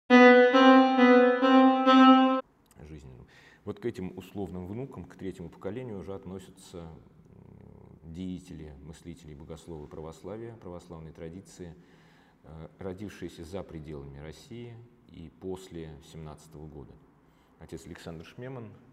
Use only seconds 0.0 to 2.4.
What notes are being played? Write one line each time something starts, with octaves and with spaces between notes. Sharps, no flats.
B3
C4
B3
C4
C4